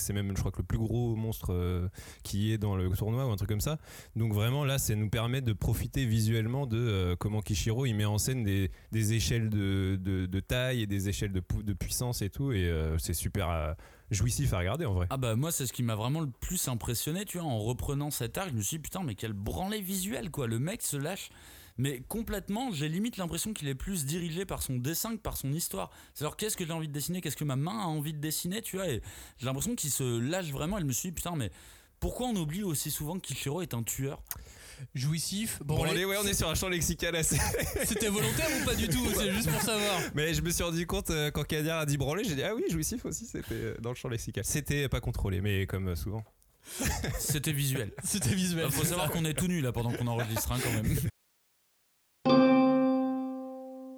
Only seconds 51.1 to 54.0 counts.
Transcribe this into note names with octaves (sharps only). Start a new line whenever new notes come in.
C4 D6